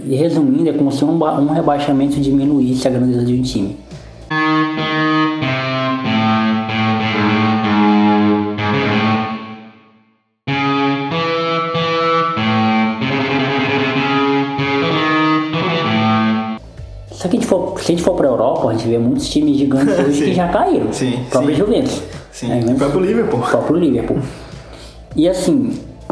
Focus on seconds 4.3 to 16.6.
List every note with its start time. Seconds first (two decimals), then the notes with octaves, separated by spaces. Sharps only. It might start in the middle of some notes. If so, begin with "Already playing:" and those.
Already playing: D#3
4.78 D#3
5.42 C3
6.05 A2
6.69 A2
7.00 A2
7.13 G#2
7.26 A2
7.64 G#2
8.58 G#2
8.73 C#3
8.83 G#2
8.90 A2
10.48 C#3
11.11 E3
11.75 E3
12.37 A2
13.02 C3
13.11 C#3
13.20 C3
13.30 C#3
13.39 C3
13.49 C#3
13.59 C3
13.68 C#3
13.78 C3
13.96 C#3
14.59 C#3
14.81 E3
14.91 D#3
15.54 E3
15.62 F#3
15.69 E3
15.85 A2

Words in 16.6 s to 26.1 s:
Só que a gente for, se a gente for pra Europa, a gente vê muitos times gigantes hoje que já caíram. Sim, O próprio sim. Juventus. Sim, É, o próprio Liverpool. o próprio Liverpool. E assim,